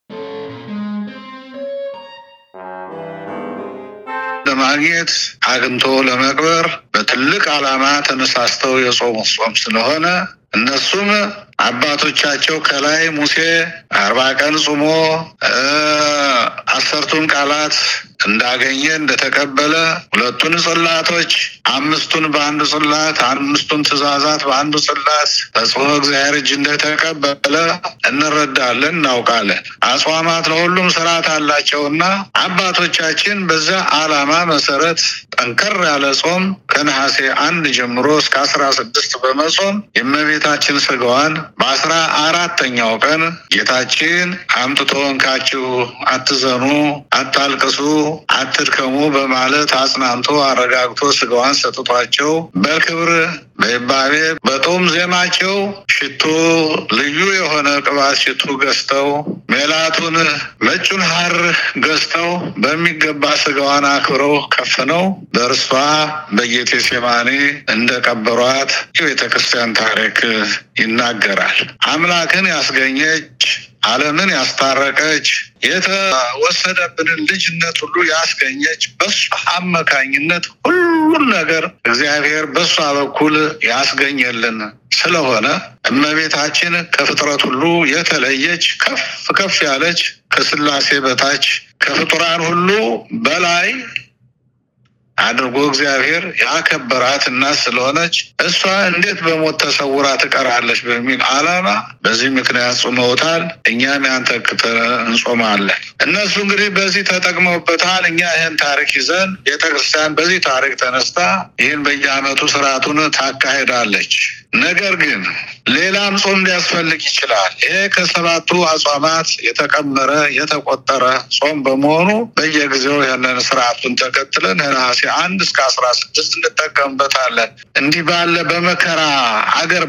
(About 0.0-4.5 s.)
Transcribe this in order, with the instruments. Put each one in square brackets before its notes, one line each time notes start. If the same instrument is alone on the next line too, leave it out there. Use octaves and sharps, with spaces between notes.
[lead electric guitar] C#4 A4
A#2
G#3
C4
C#5
A#5
[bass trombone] F#2
[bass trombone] G2 [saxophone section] E3
[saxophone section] E2 G#2 A3
C3 G#3
[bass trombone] C4 [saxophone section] A4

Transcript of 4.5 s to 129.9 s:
ለማግኘት አግኝቶ ለመቅበር በትልቅ ዓላማ ተነሳስተው የጾሙት ጾም ስለሆነ እነሱም አባቶቻቸው ከላይ ሙሴ አርባ ቀን ጾሞ አሰርቱን ቃላት እንዳገኘ እንደተቀበለ ሁለቱን ጽላቶች አምስቱን በአንዱ ጽላት አምስቱን ትእዛዛት በአንዱ ጽላት ተጽፎ እግዚአብሔር እጅ እንደተቀበለ እንረዳለን፣ እናውቃለን። አጽዋማት ለሁሉም ስርዓት አላቸውና አባቶቻችን በዛ ዓላማ መሰረት ጠንከር ያለ ጾም ከነሐሴ አንድ ጀምሮ እስከ አስራ ስድስት በመጾም የእመቤታችን ስጋዋን በአስራ አራተኛው ቀን ጌታችን አምጥቶ እንካችሁ አትዘኑ፣ አታልቅሱ፣ አትድከሙ በማለት አጽናንቶ አረጋግቶ ስጋዋን ሰጥቷቸው በክብር በይባቤ በጦም ዜማቸው ሽቱ ልዩ የሆነ ቅባት ሽቱ ገዝተው ሜላቱን ነጩን ሐር ገዝተው በሚገባ ስጋዋን አክብረው ከፍነው በእርሷ በጌቴሴማኒ እንደቀበሯት የቤተ ክርስቲያን ታሪክ ይናገራል። አምላክን ያስገኘች ዓለምን ያስታረቀች የተወሰደብንን ልጅነት ሁሉ ያስገኘች በሷ አመካኝነት ሁሉን ነገር እግዚአብሔር በሷ በኩል ያስገኘልን ስለሆነ እመቤታችን ከፍጥረት ሁሉ የተለየች ከፍ ከፍ ያለች ከስላሴ በታች ከፍጡራን ሁሉ በላይ አድርጎ እግዚአብሔር ያከበራት እናት ስለሆነች እሷ እንዴት በሞት ተሰውራ ትቀራለች በሚል ዓላማ በዚህ ምክንያት ጾመውታል። እኛም ያን እንጾማለን። እነሱ እንግዲህ በዚህ ተጠቅመውበታል። እኛ ይህን ታሪክ ይዘን ቤተክርስቲያን በዚህ ታሪክ ተነስታ ይህን በየዓመቱ ስርዓቱን ታካሄዳለች። ነገር ግን ሌላም ጾም ሊያስፈልግ ይችላል። ይሄ ከሰባቱ አጽዋማት የተቀመረ የተቆጠረ ጾም በመሆኑ በየጊዜው ያንን ስርዓቱን ተከትለን ነሐሴ አንድ እስከ አስራ ስድስት እንጠቀምበታለን። እንዲህ ባለ በመከራ አገር